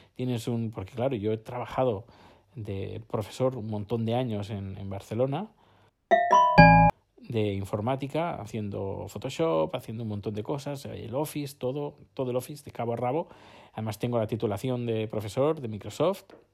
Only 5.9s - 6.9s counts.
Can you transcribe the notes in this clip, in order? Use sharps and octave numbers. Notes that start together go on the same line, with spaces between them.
E5 F5
D#5 B5 C6
A1 E3 C4 D5 G#5